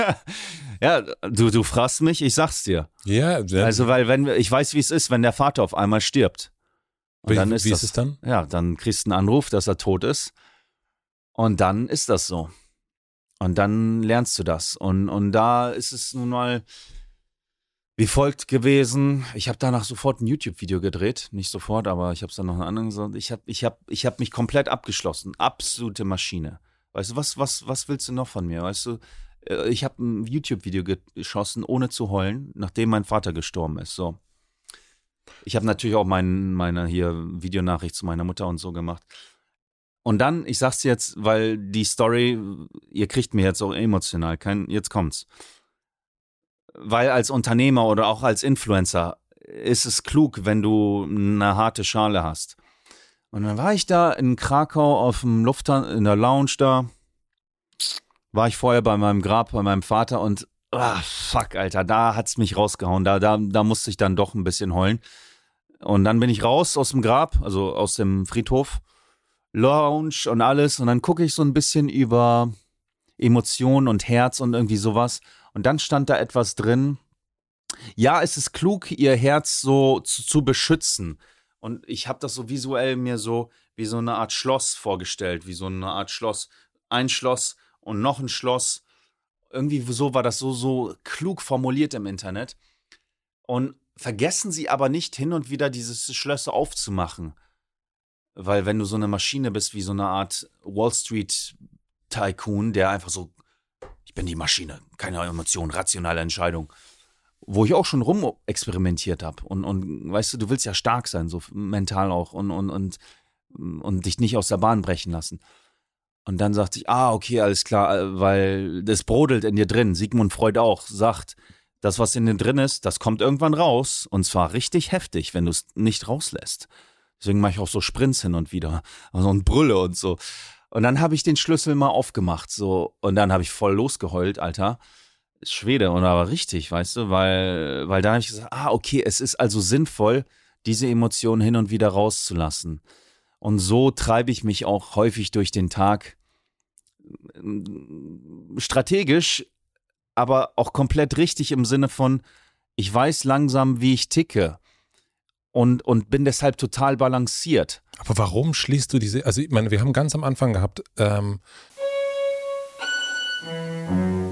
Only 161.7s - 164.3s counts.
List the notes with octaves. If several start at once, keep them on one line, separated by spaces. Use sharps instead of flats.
C#5
F#6
E3
F#2